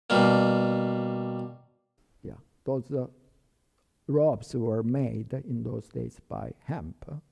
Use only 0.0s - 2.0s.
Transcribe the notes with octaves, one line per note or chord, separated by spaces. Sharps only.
B2 G3 A#3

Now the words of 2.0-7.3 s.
Yeah, those uh, robes were made in those days by hemp